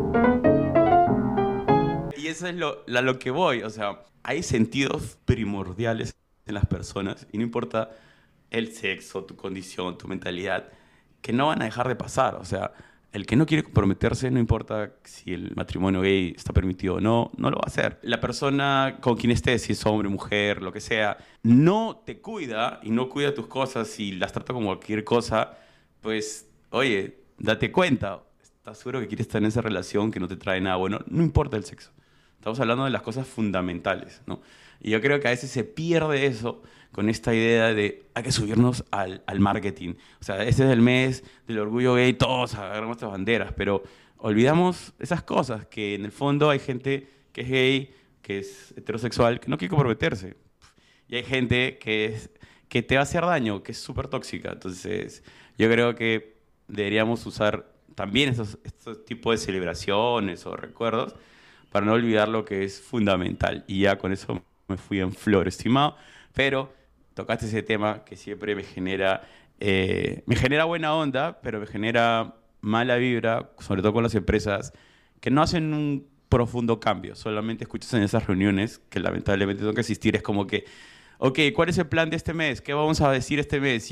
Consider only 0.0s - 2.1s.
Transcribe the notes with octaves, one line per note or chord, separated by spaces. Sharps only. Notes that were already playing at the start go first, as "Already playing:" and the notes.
Already playing: E1 D2 D3 G3
A#3 A#4
B3 B4
F#1 F2 C#3 D#4 D#5
E4 E5
F#5
F4 F5
C2 B2 G#3
G4 G5
D2 C#3 E3 G#4 G#5